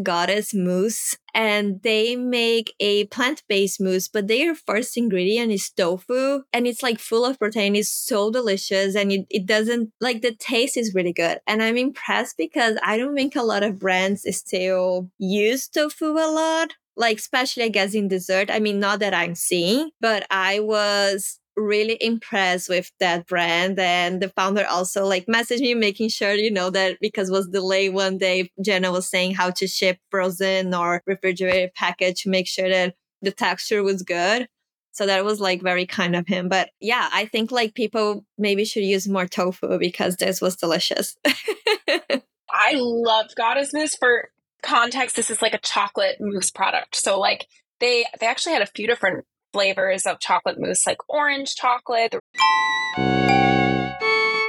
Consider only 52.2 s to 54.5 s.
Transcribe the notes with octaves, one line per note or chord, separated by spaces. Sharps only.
A5 C6 B6 D7
C2 C#5 F#5
G5
A4 C#6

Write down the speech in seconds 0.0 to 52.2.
Goddess Mousse. And they make a plant based mousse, but their first ingredient is tofu. And it's like full of protein. It's so delicious. And it, it doesn't like the taste is really good. And I'm impressed because I don't think a lot of brands still use tofu a lot like especially I guess in dessert. I mean, not that I'm seeing, but I was really impressed with that brand and the founder also like messaged me making sure you know that because was delayed one day jenna was saying how to ship frozen or refrigerated package to make sure that the texture was good. So that was like very kind of him. But yeah i think like people maybe should use more tofu because this was delicious. I love goddess mousse for context this is like a chocolate mousse product. So like they they actually had a few different flavors of chocolate mousse, like orange chocolate, there